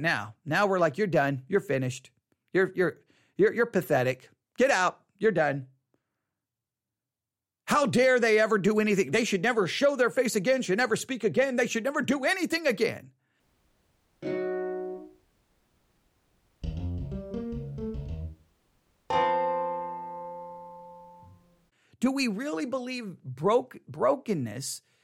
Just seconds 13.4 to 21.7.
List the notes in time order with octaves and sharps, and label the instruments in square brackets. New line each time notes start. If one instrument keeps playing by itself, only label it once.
[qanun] F#3 D#4 F#4
[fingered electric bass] D#2
F2
C#2
G3
A#3
C#2
A3
C#2
D#2
[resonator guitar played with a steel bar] F3 C4 [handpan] B4 [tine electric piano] A5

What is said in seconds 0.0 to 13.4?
now. Now we're like you're done. You're finished. You're you're you're you're pathetic. Get out. You're done. How dare they ever do anything? They should never show their face again, should never speak again. They should never do anything again.